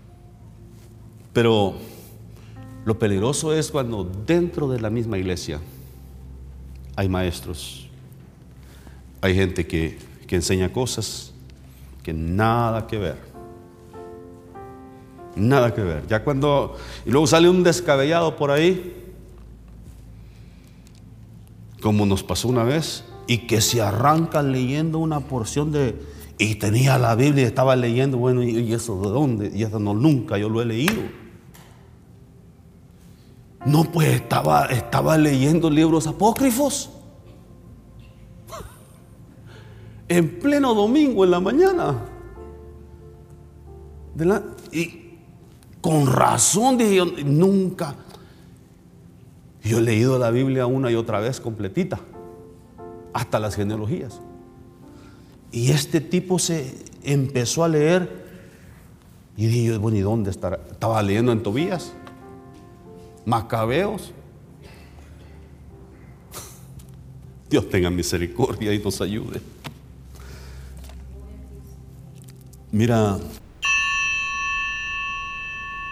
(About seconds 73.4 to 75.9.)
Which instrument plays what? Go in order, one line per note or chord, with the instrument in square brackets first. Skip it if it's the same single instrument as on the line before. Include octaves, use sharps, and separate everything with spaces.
[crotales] C#6 A6 E7 F7 G7